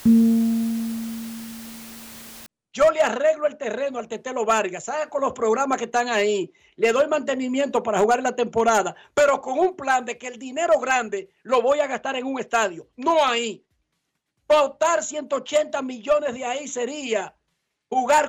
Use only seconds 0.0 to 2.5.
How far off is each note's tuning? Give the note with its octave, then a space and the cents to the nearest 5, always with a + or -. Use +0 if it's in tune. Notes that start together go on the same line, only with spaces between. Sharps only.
A#3 -40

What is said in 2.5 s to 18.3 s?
Yo le arreglo el terreno al Tetelo Vargas, ¿sabe? Con los programas que están ahí, le doy mantenimiento para jugar la temporada, pero con un plan de que el dinero grande lo voy a gastar en un estadio, no ahí. Botar 180 millones de ahí sería jugar